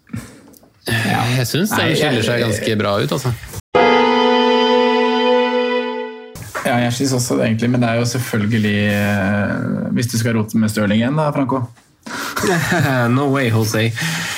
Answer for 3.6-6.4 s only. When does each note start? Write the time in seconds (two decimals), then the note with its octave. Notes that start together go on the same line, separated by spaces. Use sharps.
3.75 A#3 B3 G#4 A4 B4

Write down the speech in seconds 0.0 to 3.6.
Ja, jeg syns den skiller seg ganske bra ut, altså.